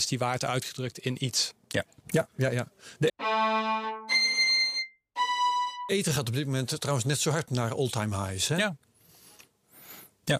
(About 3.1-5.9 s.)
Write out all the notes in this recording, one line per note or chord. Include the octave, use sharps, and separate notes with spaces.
A3
C7
B5